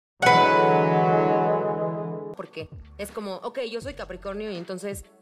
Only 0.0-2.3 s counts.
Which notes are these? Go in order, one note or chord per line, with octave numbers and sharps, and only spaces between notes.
D3 E3 F#3 G#3 B4 F#5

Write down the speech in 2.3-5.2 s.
Porque es como, ok, yo soy Capricornio y entonces